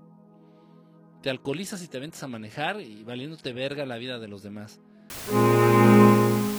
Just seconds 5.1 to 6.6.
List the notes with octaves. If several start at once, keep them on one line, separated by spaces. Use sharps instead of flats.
A#2 G#3 C4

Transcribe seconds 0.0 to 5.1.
Te alcoholizas y te avientas a manejar y valiéndote verga la vida de los demás.